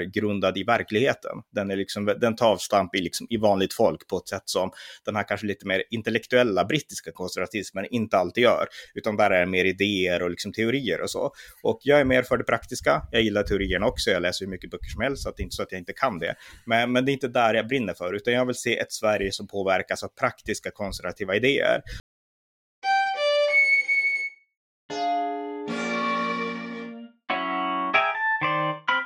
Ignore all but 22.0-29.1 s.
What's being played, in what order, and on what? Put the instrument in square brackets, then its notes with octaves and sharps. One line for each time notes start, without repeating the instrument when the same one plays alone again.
[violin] G5
D5
C#7
C#7
[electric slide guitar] D4 [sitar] G#4 [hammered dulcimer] F5
[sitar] F2 C#4 [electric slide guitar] A#3 [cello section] A#4 D5
[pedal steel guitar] F#3 C#4 E4 F#4
G#4 E5 G5 G#5 A#5
A5
D#3 C5 D5
C4 B5 F6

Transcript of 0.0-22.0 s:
grundad i verkligheten. Den, är liksom, den tar avstamp i, liksom, i vanligt folk på ett sätt som den här kanske lite mer intellektuella brittiska konservatismen inte alltid gör. Utan där är det mer idéer och liksom teorier och så. Och jag är mer för det praktiska. Jag gillar teorierna också. Jag läser hur mycket böcker som helst, så det är inte så att jag inte kan det. Men, men det är inte där jag brinner för, utan jag vill se ett Sverige som påverkas av praktiska konservativa idéer.